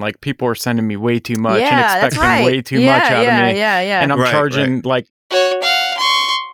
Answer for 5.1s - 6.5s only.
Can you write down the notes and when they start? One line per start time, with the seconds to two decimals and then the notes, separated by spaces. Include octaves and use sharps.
5.31 F#4 C#5
5.62 F5 F#5
5.98 C6 C#6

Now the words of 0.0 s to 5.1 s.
Like people are sending me way too much and yeah, that's expecting right. way too yeah, much out yeah, of me." Yeah, yeah, And I'm Right, charging like